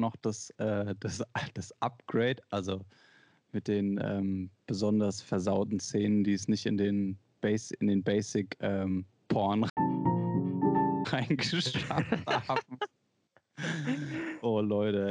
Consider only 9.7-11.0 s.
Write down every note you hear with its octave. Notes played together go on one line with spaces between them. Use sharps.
C3 D#3 F#3 A5
A#2 F3 A#5
C#3 F#3
C#3 E3 G3 A5
A5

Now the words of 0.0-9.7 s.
noch das, äh, das, das Upgrade, also mit den ähm, besonders versauten Szenen, die es nicht in den, Base, in den Basic ähm, Porn